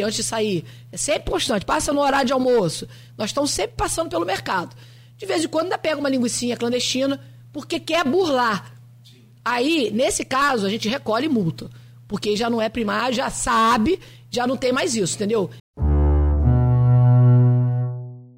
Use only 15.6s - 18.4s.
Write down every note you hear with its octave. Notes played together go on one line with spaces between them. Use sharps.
D2
B2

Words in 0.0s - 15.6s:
antes de sair. É sempre constante, passa no horário de almoço. Nós estamos sempre passando pelo mercado. De vez em quando ainda pega uma linguiça clandestina, porque quer burlar. Aí, nesse caso, a gente recolhe multa. Porque já não é primário, já sabe, já não tem mais isso, entendeu?